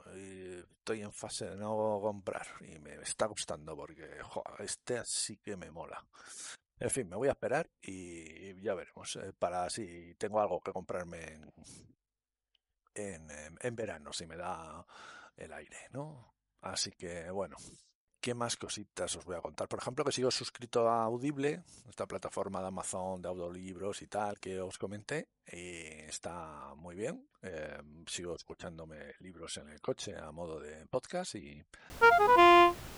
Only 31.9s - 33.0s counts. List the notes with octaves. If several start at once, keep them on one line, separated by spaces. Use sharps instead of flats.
A#4
F5
G#4
B4
F4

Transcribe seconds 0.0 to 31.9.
Estoy en fase de no comprar y me está gustando porque este sí que me mola. En fin, me voy a esperar y ya veremos. Eh, para si tengo algo que comprarme en, verano, si me da el aire, ¿no? Así que bueno, ¿qué más cositas os voy a contar? Por ejemplo, que sigo suscrito a Audible, esta plataforma de Amazon de audiolibros y tal que os comenté, y está muy bien. Eh, sigo escuchándome libros en el coche a modo de podcast y